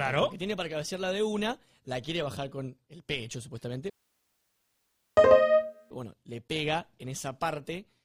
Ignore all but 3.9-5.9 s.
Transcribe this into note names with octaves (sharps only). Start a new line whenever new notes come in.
D#5
C5
D#5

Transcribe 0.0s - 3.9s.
Claro. Que tiene para cabecearla de una, la quiere bajar con el pecho, supuestamente.